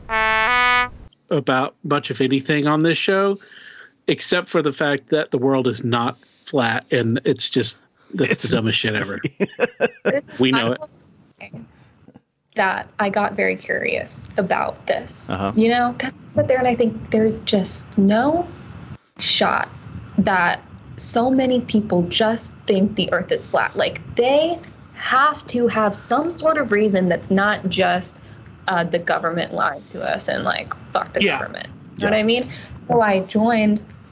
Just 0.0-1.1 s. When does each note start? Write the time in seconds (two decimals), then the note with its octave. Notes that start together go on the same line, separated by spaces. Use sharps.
0.10 A3
0.47 B3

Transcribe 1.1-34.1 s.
about much of anything on this show except for the fact that the world is not flat and it's just that's It's- the dumbest shit ever. We know it. It. That I got very curious about this. Uh-huh. You know, because I sit there and I think there's just no shot that so many people just think the earth is flat. Like they have to have some sort of reason that's not just uh, the government lying to us and like fuck the Yeah. government. You know what I mean? So I joined